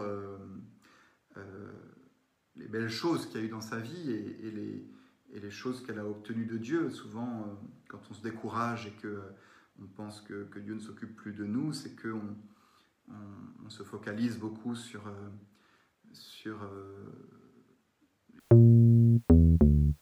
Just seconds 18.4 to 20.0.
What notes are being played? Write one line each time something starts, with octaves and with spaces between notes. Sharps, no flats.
A#2
E2
D2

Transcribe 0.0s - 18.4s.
euh, euh, les belles choses qu'il y a eu dans sa vie et les, choses qu'elle a obtenues de Dieu. Souvent, euh, quand on se décourage et que on pense que, Dieu ne s'occupe plus de nous, c'est qu'on on, se focalise beaucoup sur, sur les